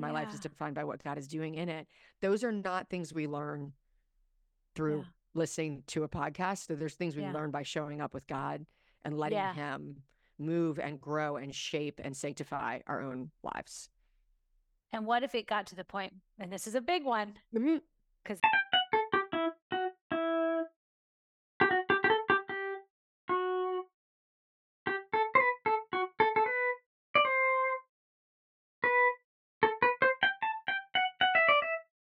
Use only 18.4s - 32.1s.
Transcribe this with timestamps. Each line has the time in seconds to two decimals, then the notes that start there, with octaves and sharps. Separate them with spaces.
18.44 A5
18.53 G5
18.73 F#5
18.93 A4
19.13 G4
19.33 E4
19.72 F#4
20.12 E4
21.61 G4
21.71 F#4
21.90 G4
22.04 G4
22.10 A4
22.30 G4
22.49 G4
23.29 F#4
24.87 G4
25.14 A4
25.35 C5
25.40 B4
25.66 A4
25.93 F#4
26.20 A4
26.36 A4
26.46 B4
27.15 D5
27.25 C5
28.84 B4
29.63 A4
29.82 B4
30.02 C5
30.23 G5
30.42 A5
30.68 G5
30.95 F#5
31.21 F#5
31.35 E5
31.49 D5
31.62 E5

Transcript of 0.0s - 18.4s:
My life is defined by what God is doing in it. Those are not things we learn through Yeah. listening to a podcast. So there's things we Yeah. learn by showing up with God and letting Yeah. Him move and grow and shape and sanctify our own lives. And what if it got to the point, and this is a big one, because